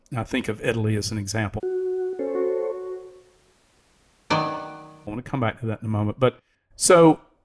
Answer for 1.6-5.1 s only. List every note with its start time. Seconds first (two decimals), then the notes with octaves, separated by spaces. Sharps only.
1.63 F#4
2.19 C#4 A4 C5 C#5
2.35 F#4
4.30 D#3 F#3 D5